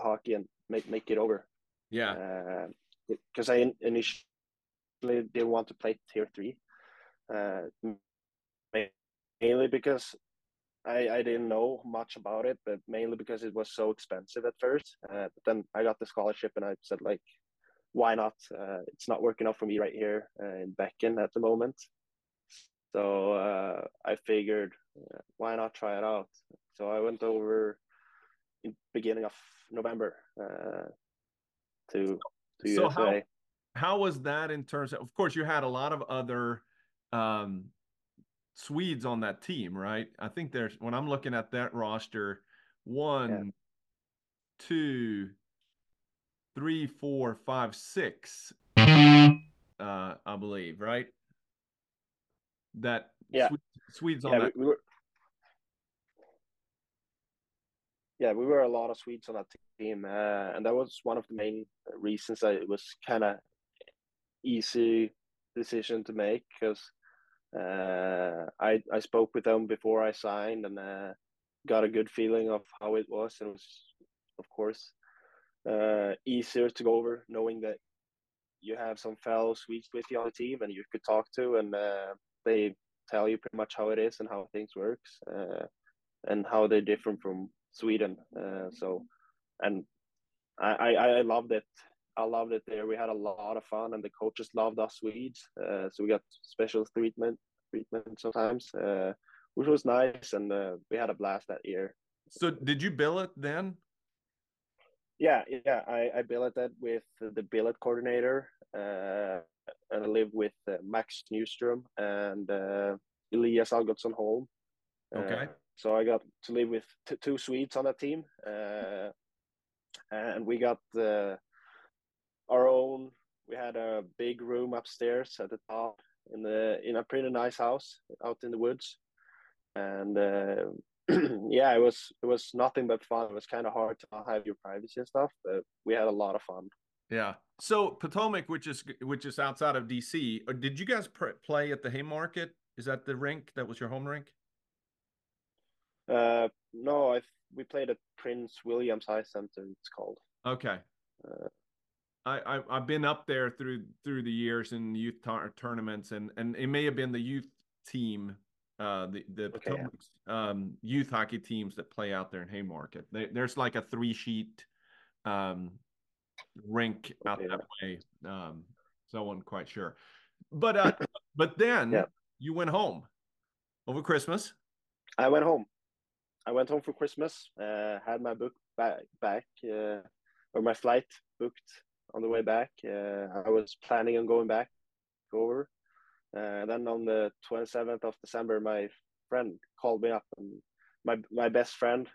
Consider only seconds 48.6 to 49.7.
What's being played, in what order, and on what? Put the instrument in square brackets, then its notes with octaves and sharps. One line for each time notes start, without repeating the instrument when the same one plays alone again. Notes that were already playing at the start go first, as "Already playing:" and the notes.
[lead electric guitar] A2
D#3
D3